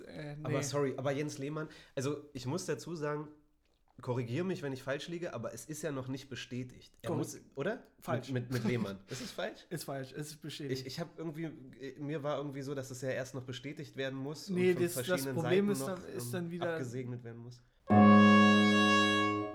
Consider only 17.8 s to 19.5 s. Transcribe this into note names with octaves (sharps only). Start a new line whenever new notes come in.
G#2 C#5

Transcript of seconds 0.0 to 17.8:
Äh, nee. Aber sorry, aber Jens Lehmann, also ich muss dazu sagen, korrigiere mich, wenn ich falsch liege, aber es ist ja noch nicht bestätigt. Er muss, oder? Falsch. Mit, mit, mit Lehmann. Ist es falsch? Ist falsch, ist bestätigt. Ich, ich habe irgendwie, mir war irgendwie so, dass es ja erst noch bestätigt werden muss Nee, von das- das verschiedenen Problem Seiten ist dann- noch, ist ähm, dann wieder- abgesegnet werden muss.